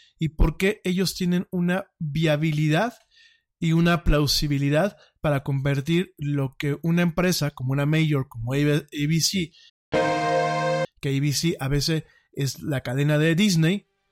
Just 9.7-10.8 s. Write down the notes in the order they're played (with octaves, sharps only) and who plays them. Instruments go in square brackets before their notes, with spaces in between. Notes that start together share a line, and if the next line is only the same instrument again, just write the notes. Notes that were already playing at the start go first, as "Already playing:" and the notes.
[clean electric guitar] D#3 A#3 D#4 [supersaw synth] C5